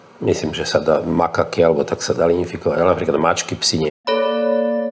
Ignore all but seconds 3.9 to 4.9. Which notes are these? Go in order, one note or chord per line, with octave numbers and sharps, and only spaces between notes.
A#3 A4 C#5 D5 B5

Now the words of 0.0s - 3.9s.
Myslím, že sa dá makaky alebo tak sa dali infikovať, ale napríklad mačky, psi nie